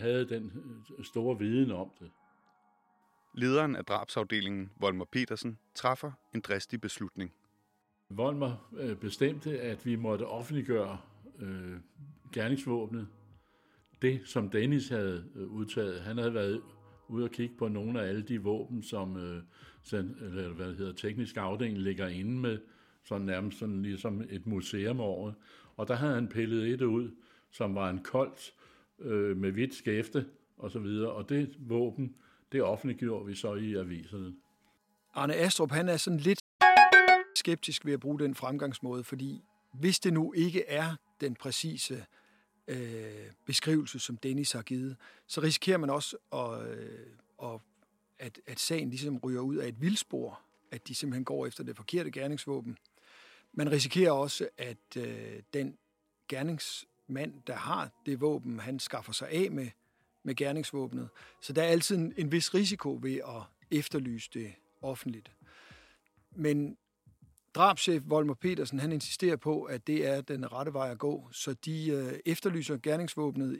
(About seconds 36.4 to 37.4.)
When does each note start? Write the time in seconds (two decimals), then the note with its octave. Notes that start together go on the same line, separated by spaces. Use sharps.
36.61 F#4 G#5
36.77 G#5
36.92 F#4 G5
37.08 F#5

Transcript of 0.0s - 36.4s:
havde den store viden om det. Lederen af drabsafdelingen, Volmer Petersen, træffer en dristig beslutning. Volmer øh, bestemte, at vi måtte offentliggøre øh, gerningsvåbnet. Det, som Dennis havde øh, udtaget, han havde været ude og kigge på nogle af alle de våben, som øh, eller hvad det hedder, teknisk afdeling ligger inde med, sådan nærmest sådan ligesom et museum over. Og der havde han pillet et ud, som var en koldt øh, med hvidt skæfte og så videre. Og det våben, det offentliggjorde vi så i aviserne. Arne Astrup, han er sådan lidt